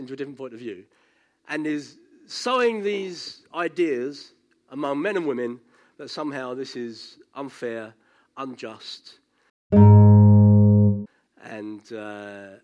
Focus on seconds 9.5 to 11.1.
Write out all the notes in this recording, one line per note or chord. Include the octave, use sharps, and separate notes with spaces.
G#2 G#3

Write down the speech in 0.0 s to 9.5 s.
into a different point of view and is sowing these ideas among men and women that somehow this is unfair, unjust,